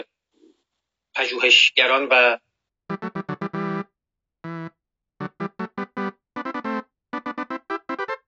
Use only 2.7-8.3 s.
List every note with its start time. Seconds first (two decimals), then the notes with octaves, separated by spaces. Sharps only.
2.90 E3 G3
3.02 F#3 A3
3.15 E3 G3
3.29 D3 F#3
3.41 E3 G3
3.54 E3 G3
4.44 E3
5.20 D3 F#3
5.40 E3 G3
5.59 F#3 A3
5.78 G3 B3
5.97 G3 B3
6.36 B3 D4
6.45 C4 E4
6.54 B3 D4
6.64 A3 C4
7.13 B3 D4
7.26 B3 D4
7.38 B3 D4
7.50 C4 E4
7.70 E4 G4
7.89 C4 E4
7.99 G4 B4
8.08 A4 C5